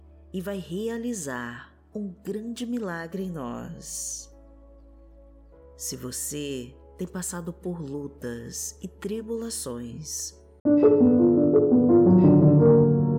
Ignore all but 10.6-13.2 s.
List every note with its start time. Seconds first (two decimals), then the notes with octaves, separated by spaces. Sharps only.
10.65 D4
10.83 A4
11.00 B3
11.18 F4
11.36 D4
11.53 A4
11.71 B3
11.89 F4
12.06 F#3
12.24 D3
12.42 D3
12.59 A#3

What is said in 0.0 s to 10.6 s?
e vai realizar um grande milagre em nós. Se você tem passado por lutas e tribulações,